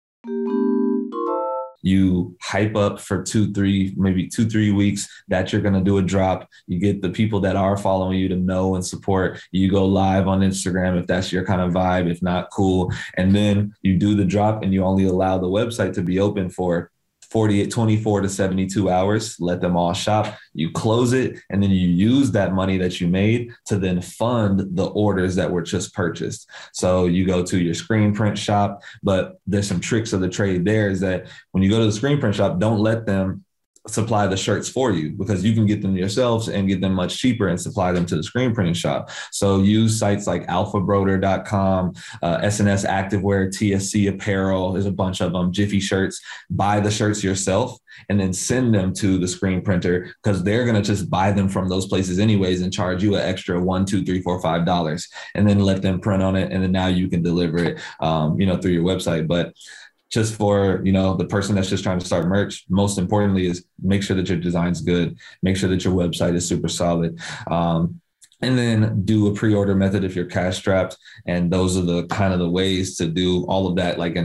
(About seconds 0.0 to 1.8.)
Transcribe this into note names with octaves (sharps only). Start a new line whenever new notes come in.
A#3 G4
A3 B3 D4 G4
D#4 F4 A#4 C6 C#6
C5 E5 A5 E6